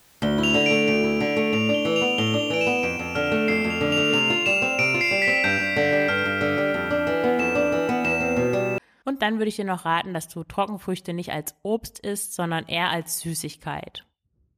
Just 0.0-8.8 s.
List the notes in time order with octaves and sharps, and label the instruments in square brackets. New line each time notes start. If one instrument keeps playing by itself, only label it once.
[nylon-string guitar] D2 [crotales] G7
[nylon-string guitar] E4
[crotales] F7
[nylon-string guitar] D3
[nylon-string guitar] A3 [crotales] D7
[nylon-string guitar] D2 [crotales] D7
[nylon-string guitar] E4
D3
A3
[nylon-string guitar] A2 [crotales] F7
[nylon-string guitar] D4
[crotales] G7
[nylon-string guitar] E3
[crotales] F7
[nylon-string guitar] B3
[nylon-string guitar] A2 [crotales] G7
[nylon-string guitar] D4
[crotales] F7
[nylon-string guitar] E3 [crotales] D7
[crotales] E7
[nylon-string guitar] B3
[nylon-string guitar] F2 [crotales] D7
[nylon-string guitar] F2
[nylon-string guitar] D3 [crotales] F6
[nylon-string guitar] A3
[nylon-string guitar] F2 [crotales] C7
[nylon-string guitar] F2
[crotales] F7
[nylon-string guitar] D3
[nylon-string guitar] A3 [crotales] F7
[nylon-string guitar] C3 [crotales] F7
[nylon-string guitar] F4
[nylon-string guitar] G3 [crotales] E7
[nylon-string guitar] C4
[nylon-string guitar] C3 [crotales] D7
[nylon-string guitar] F4
[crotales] C7
[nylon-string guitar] G3
[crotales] B6
[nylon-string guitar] C4
[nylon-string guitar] G2 [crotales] G6
[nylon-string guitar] G2
D3
G3
[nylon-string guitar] G2 [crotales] F6
[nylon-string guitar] G2
D3
G3
F2
D4
E3
B3
[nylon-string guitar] F2 [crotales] E7
[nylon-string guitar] D4
E3
B3
[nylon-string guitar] E2 [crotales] E7
[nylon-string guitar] C4
B2
G3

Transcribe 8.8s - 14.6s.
Und dann würde ich dir noch raten, dass du Trockenfrüchte nicht als Obst isst, sondern eher als Süßigkeit.